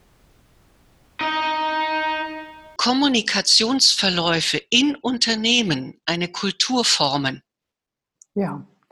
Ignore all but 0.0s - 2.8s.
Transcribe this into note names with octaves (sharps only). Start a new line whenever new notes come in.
D#4 D#5